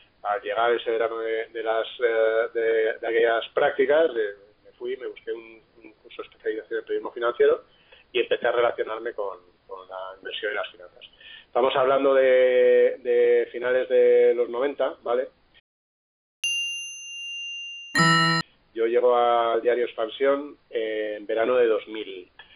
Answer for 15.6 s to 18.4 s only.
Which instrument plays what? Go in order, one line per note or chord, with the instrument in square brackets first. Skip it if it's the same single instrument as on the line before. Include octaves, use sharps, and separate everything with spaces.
[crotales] F7
[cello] E3 [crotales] E6 A#6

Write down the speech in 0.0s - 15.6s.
al llegar ese verano de, las, eh, de, de, aquellas prácticas, eh, me fui, me busqué un, un curso de especialización en periodismo financiero y empecé a relacionarme con, con la inversión y las finanzas. Estamos hablando de, de, finales de los 90, ¿vale?